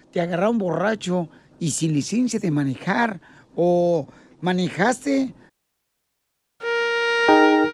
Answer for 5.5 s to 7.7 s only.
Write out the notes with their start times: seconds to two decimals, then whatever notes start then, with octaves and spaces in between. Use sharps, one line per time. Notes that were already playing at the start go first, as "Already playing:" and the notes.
6.64 A#4
7.28 D#4 G#4 G5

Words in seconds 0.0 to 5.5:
te agarraron borracho y sin licencia de manejar o manejaste